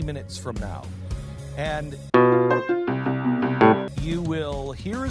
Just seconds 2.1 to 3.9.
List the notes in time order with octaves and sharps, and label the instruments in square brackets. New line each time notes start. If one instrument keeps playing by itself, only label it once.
[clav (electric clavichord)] B2 [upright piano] F4
[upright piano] F4
C5
F4
C2
C2
B2
C2
[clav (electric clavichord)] A2 [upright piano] G3